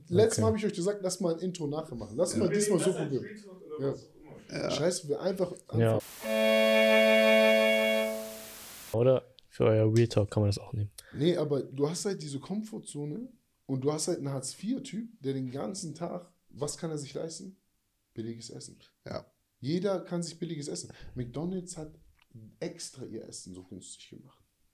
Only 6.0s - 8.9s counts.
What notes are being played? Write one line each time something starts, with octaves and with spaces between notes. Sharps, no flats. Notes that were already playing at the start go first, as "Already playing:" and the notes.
A3 C#5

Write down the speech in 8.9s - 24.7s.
oder? Für euer Real Talk kann man das auch nehmen. Nee, aber du hast halt diese Komfortzone und du hast halt einen Hartz-IV-Typ, der den ganzen Tag, was kann er sich leisten? Billiges Essen. Ja. Jeder kann sich billiges Essen. McDonalds hat extra ihr Essen so günstig gemacht.